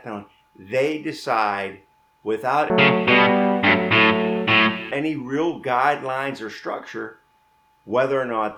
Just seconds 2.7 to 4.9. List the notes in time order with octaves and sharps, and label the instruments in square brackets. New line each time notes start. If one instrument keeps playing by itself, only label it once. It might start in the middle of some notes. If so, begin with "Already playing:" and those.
Already playing: [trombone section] F#3 A3
[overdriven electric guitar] C#3
[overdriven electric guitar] B2 [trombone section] G3 B3
[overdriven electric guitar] G2 [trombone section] F#3 A3
[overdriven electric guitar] A2 [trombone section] F#3 A3
[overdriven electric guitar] A2 [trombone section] F#3 A3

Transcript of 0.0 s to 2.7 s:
penalty, they decide without